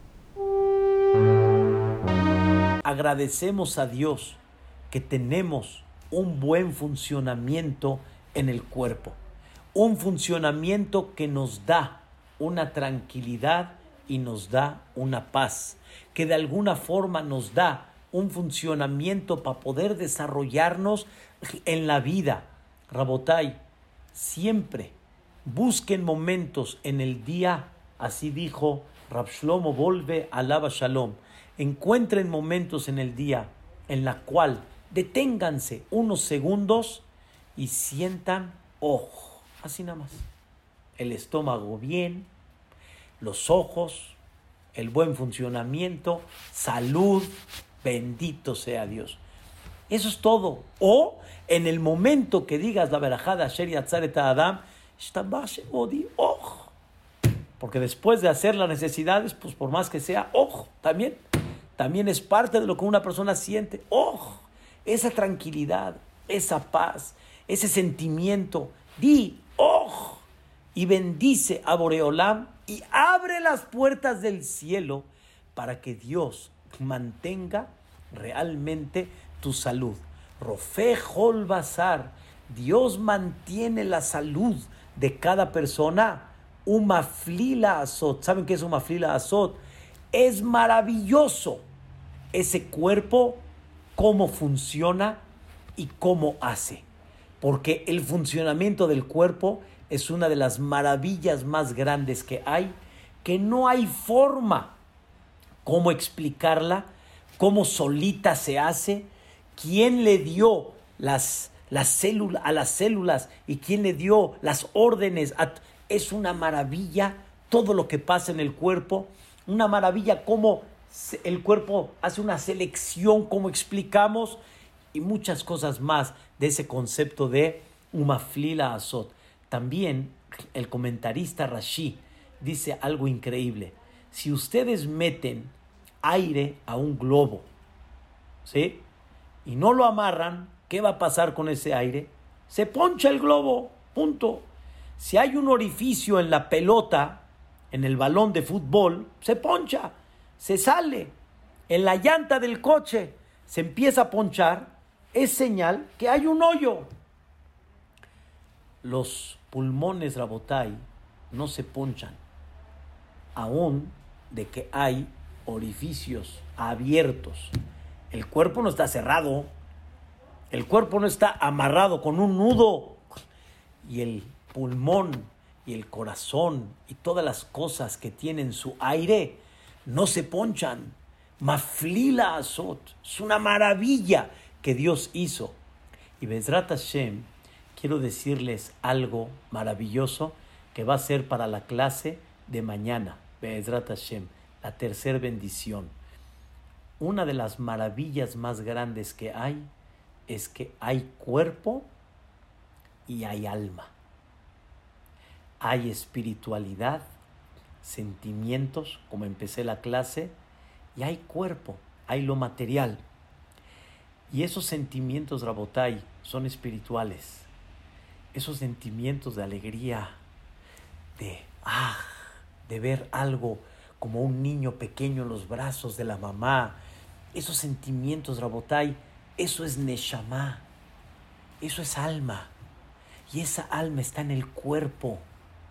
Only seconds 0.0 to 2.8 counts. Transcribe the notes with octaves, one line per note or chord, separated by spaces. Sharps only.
G4
A2
F#2 D#4